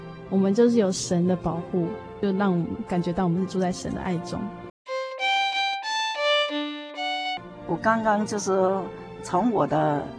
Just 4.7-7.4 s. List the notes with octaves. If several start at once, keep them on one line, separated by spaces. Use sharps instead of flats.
C5
G5
G5
A5
D5
D4
F#5